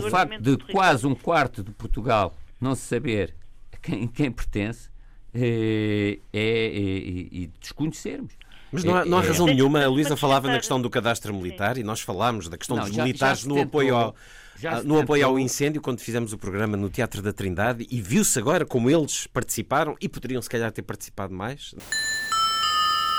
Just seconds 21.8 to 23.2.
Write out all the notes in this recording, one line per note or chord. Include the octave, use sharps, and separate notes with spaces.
A6
E6
D#6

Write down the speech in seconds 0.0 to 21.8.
o do facto de do quase um quarto de Portugal não se saber a quem, quem pertence eh, é, é- e, e desconhecermos. Mas não há, não há é, razão é, nenhuma. A Luísa falava na questão do cadastro militar e nós falámos da questão não, dos já, militares já no tentou, apoio ao, ah, no apoio ao incêndio, quando fizemos o programa no Teatro da Trindade, e viu-se agora como eles participaram e poderiam se calhar ter participado mais.